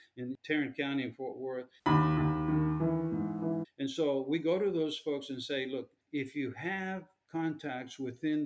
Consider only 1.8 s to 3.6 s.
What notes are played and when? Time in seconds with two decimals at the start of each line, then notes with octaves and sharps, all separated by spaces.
1.86 D#2 B5
2.17 D#2
2.48 D#3
2.80 E3
3.12 G#2
3.42 E3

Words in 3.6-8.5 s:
And so we go to those folks and say, look, if you have contacts within